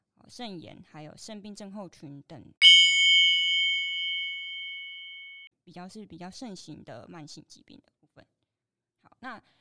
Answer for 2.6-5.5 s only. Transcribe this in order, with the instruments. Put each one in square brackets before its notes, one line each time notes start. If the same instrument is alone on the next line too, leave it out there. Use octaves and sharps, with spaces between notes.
[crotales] C#7 F#7 G7